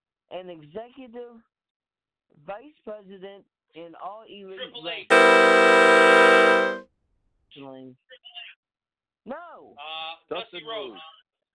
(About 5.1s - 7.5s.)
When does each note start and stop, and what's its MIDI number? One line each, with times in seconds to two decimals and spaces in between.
5.11 6.79 55
5.11 6.79 59
5.11 6.79 64
5.11 6.79 70
5.11 6.79 72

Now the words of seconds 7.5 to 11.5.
Wrestling. No. Uh, Dustin Dusty Rhodes.